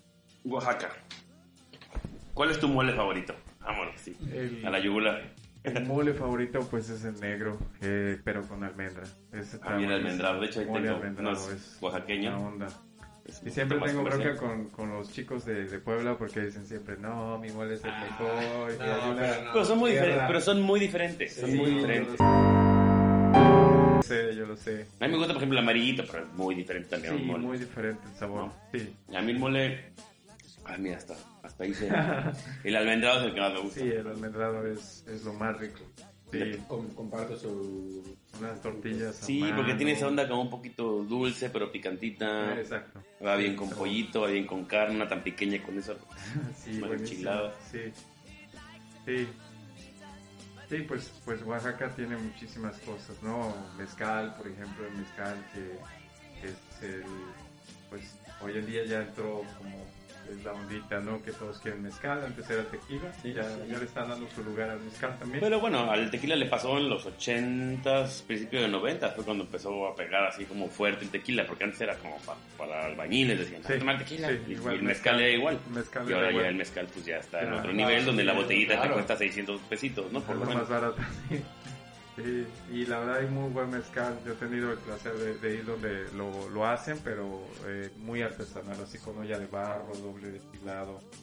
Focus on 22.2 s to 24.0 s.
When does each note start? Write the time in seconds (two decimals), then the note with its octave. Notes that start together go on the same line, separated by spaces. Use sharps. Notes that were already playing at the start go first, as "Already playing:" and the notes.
Already playing: G1 G2 G3 A#5
23.34 E2 C#3 G3 C#4 G5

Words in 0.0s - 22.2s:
Oaxaca, ¿cuál es tu mole favorito? Vámonos, sí. El- A la yugular. El mole favorito pues es el negro, eh, pero con almendra. Ese está A mí el almendrado, de hecho ahí tengo almendrado unos es onda. Y siempre tengo bronca con, con los chicos de, de Puebla porque dicen siempre, no, mi mole es el Ah, mejor. y no, pero no. Pero son muy diferentes, pero son muy diferentes, son Sí, muy yo lo diferentes.